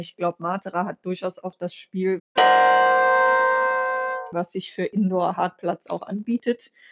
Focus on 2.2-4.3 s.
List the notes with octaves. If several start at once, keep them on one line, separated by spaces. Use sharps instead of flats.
A#4 C5 D5 F#5